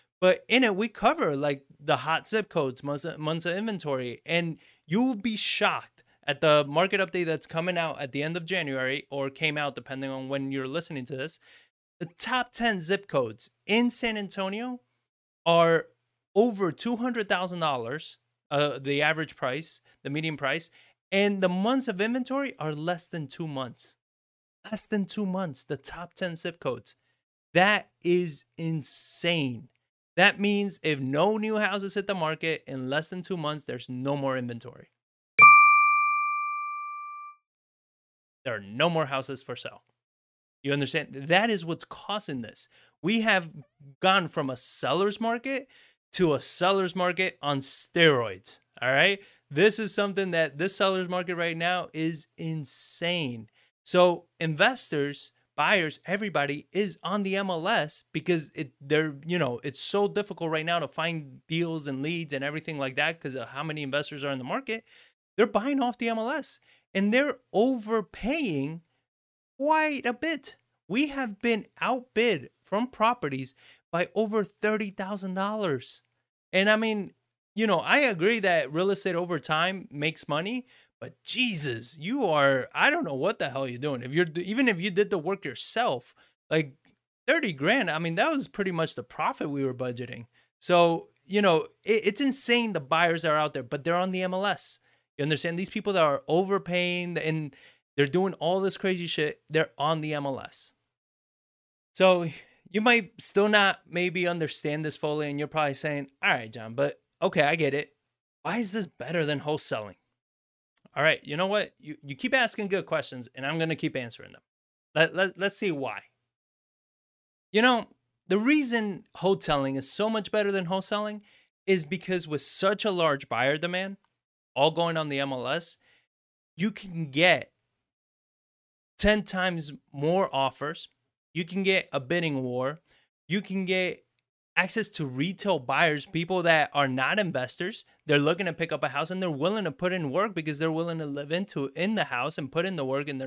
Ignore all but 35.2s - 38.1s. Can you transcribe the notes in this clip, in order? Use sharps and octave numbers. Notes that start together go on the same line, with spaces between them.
D6 D7